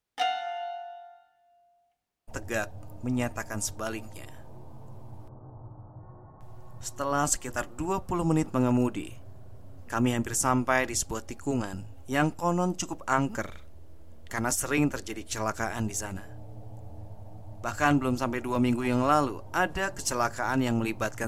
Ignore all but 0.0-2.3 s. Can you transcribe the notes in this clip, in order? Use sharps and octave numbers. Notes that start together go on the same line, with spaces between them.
F5 F#5 A5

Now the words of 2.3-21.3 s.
tegak menyatakan sebaliknya. Setelah sekitar 20 menit mengemudi, kami hampir sampai di sebuah tikungan yang konon cukup angker karena sering terjadi kecelakaan di sana. Bahkan belum sampai dua minggu yang lalu Ada kecelakaan yang melibatkan